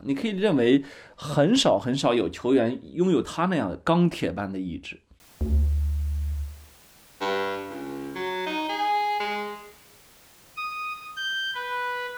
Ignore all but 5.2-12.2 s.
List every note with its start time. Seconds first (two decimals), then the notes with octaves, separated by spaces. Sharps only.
5.41 D2
7.21 G2
7.69 C#2
8.15 F#3
8.46 D#4
8.69 G#4
9.20 G#3
10.57 D#6
11.16 G6
11.54 B4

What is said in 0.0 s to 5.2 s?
你可以认为很少很少有球员拥有他那样的钢铁般的意志。